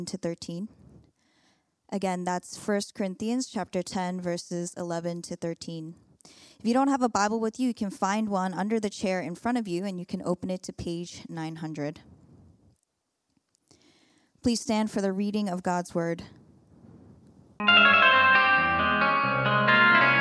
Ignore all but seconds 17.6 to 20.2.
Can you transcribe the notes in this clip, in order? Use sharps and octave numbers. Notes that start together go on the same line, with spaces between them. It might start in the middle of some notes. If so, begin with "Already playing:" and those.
Already playing: G#3
G2 F5
E5
C#5
G2 E5
C5
C4
C4 G4
E2
G#3
C#4
C2
G#3
A#3 F4
C2 E4
C#4